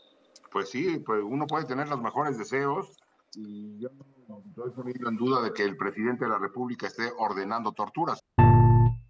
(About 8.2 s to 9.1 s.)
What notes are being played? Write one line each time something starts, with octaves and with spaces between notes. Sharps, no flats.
G1 A#2 A5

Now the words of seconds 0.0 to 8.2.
Pues sí, pues uno puede tener los mejores deseos y yo no estoy poniendo en duda de que el presidente de la República esté ordenando torturas,